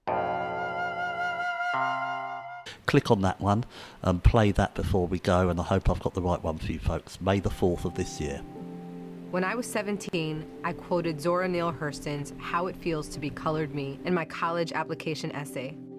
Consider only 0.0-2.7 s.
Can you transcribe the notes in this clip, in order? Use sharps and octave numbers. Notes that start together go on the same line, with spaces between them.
B1 F2 A2 F5 B5
C3